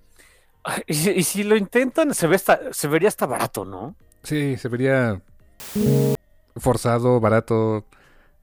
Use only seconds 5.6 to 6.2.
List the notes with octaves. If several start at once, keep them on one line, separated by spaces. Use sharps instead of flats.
G#3
A#3
C#3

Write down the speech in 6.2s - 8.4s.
forzado, barato.